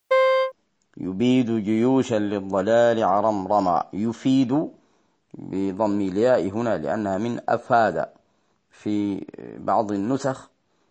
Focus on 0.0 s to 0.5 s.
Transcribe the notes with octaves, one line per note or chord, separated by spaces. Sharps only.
C5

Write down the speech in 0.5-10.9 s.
يبيد جيوشا للضلال عرمرما يفيد بضم الياء هنا لأنها من أفاد في بعض النسخ